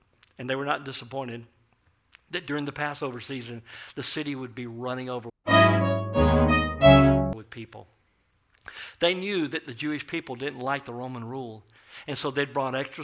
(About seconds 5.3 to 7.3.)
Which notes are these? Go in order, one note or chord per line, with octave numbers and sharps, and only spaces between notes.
G#2 F#3 C#4 E4 D#5
C#5
D#2 D#3 G#3 B3 D#4 C#5
D#5
C#2 C#3 F#3 C#4 E5